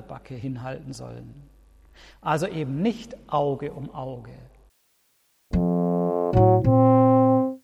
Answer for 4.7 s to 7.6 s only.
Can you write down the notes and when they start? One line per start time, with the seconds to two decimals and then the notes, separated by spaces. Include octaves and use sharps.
5.53 F2 F3 C4
6.33 A2 F#3 E4
6.64 A#2 C4